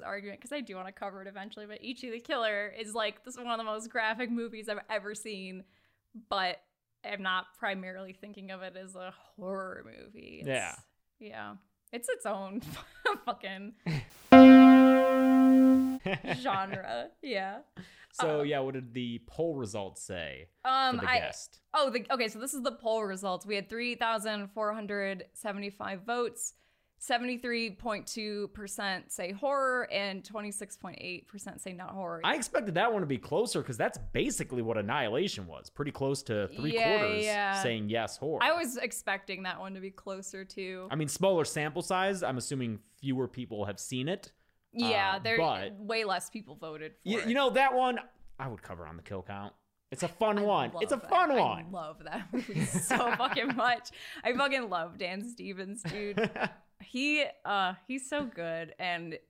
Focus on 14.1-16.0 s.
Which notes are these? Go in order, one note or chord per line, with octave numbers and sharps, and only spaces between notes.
C4 F5